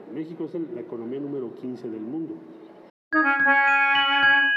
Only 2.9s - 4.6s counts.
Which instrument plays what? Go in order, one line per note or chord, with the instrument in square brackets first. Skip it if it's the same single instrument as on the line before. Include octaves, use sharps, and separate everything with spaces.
[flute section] D#4 [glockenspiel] G#6
[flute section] C#4
[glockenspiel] G#6
[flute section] C#4
[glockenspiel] D#7
F#7
G#6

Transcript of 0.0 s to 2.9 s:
México es la economía número 15 del mundo.